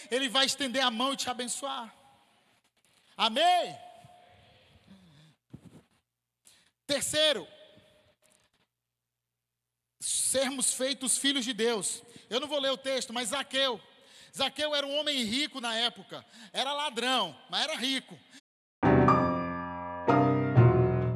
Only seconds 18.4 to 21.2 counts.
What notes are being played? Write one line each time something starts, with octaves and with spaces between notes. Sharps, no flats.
E2 G2 C3 F#3 G3
F2 D6
G2 C3 A#4 F5 D#6
E1 F#3 F4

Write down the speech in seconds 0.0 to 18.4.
Ele vai estender a mão e te abençoar. Amém? Terceiro, sermos feitos filhos de Deus. Eu não vou ler o texto, mas Zaqueu Zaqueu era um homem rico na época, era ladrão, mas era rico.